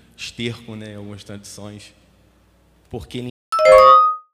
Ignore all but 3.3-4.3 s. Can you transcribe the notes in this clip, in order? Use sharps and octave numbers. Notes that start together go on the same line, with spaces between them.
E6
D#5
C5
C#6
D#6